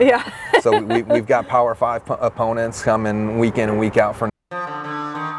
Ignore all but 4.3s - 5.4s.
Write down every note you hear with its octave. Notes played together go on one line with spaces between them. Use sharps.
F3
D3
D3
D#3